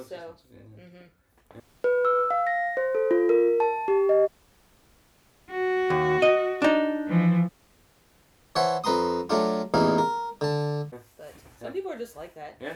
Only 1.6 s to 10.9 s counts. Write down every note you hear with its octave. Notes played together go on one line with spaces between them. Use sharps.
B4
E6
F5
A#6
C5
A4
F4
A#4
A5
G4
D#5
F#4
D#2
D#5
D4 D#4
E3 F3
E3 C5 C#5 E5 F#5 A5
F2 B4 A#5 C6 D#6
F#3 A3 D4 F4
A1 E2 A#2 E3 D#4 F5
A#4
D3 A5